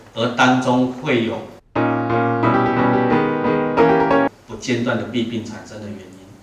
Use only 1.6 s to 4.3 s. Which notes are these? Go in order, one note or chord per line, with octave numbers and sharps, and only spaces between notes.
A#2 A#3 C#4 D#4
A#2 A#3 C#4
B2 G3 C#4 E4
G4
G4
B2 G3 C#4
G4
D#3 G#3 B3
D#3 G#3 B3
E3 A#3 C#4 A#4
G4
A#4
A#3 C#4 C#5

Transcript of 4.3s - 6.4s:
不间断的弊病产生的原因，